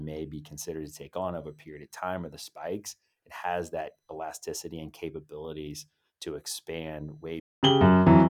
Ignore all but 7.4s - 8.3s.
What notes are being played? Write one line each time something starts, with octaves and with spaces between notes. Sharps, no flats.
C#3 G4 F#7 G7
F#2
F2 E3 F#3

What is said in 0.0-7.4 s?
may be considered to take on over a period of time or the spikes, it has that elasticity and capabilities to expand way